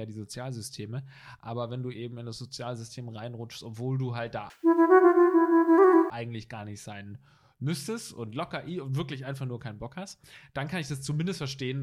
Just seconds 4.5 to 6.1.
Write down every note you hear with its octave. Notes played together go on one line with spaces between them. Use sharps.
E4
E4
F#4
F4
F4
E4
E4
E4
G4
F#4
E4